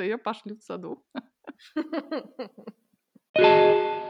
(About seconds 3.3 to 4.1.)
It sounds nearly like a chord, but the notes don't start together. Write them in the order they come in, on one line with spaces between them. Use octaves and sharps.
D#5 F#4 G#4 A5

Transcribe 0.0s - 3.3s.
ее пошлют в саду.